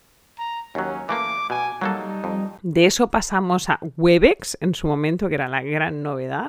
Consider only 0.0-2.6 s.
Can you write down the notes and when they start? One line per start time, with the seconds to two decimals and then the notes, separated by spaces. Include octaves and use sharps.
0.39 A#5
0.75 D#2 F#3 C#4
1.09 E3 A3 A#3 D6
1.50 B2 G#5
1.81 F#3 G3 A#3 D#4 A4
2.24 F2